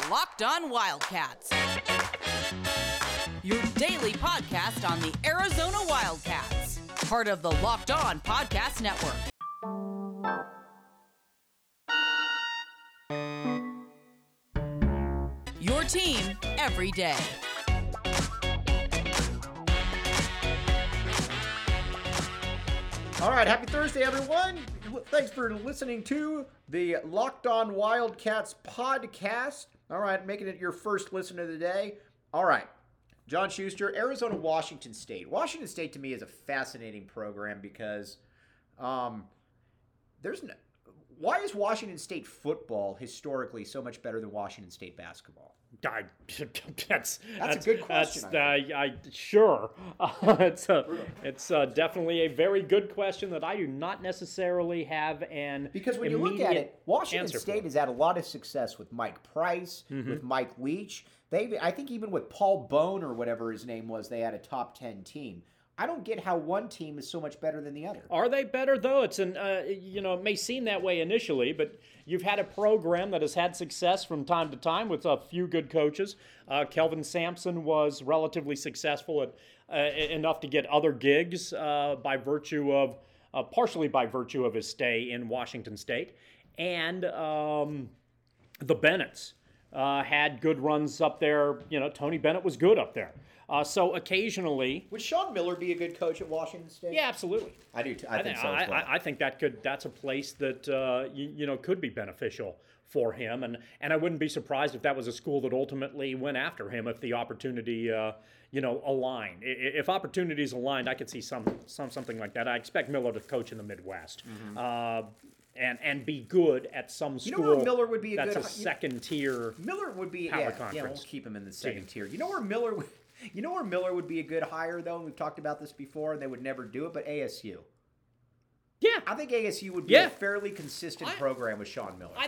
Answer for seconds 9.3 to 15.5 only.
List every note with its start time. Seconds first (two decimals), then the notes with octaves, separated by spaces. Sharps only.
9.41 D6
9.63 G3 A3
10.24 F2 D#3 A5 E6 G6
11.89 A#5 F6 F#6
13.10 D3 D5 D#6 A6
13.45 B3 C#6 B6
14.56 D3
14.82 C#2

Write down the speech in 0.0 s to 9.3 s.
Locked On Wildcats, your daily podcast on the Arizona Wildcats, part of the Locked On Podcast Network.